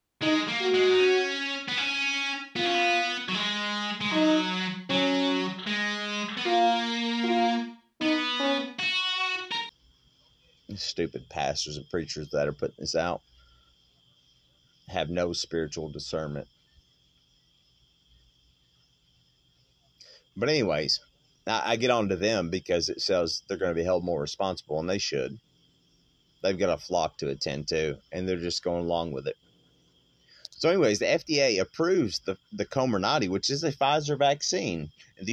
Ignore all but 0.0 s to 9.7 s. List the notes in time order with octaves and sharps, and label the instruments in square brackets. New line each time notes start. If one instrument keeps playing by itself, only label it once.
[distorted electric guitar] G#3 [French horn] D#4
[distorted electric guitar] A#3
[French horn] F#4
[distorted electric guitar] G#3
D#4
C#4
B3
C#4
[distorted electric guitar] B3 [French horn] F4
[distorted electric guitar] C#4
B3
F#3
G#3
G#3
[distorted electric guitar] F#3 [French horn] D#4
[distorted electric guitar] F#3 [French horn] C#4
[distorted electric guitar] G#3
B3
[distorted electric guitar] A#3 [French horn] F4
[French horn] F4
[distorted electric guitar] B3 [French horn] D#4
[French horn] C#4
[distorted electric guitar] F#4
A#4